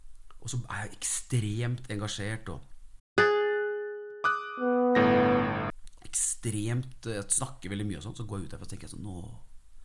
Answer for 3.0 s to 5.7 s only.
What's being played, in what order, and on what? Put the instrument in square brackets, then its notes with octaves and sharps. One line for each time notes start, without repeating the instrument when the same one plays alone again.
[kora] G#4 [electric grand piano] F#6 A6
[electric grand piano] D6 D#6 F#6
[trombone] B3
[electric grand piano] G1 A2 A#6